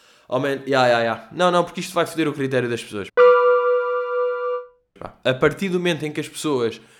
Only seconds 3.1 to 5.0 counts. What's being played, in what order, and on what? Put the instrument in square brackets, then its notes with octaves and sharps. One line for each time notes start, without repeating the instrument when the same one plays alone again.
[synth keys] B4 D6 F6